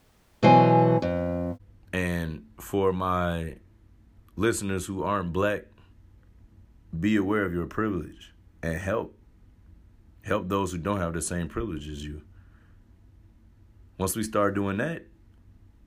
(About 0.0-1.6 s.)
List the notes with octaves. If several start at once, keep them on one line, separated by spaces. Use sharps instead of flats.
B2 E3 F#3 C5 G#5
F2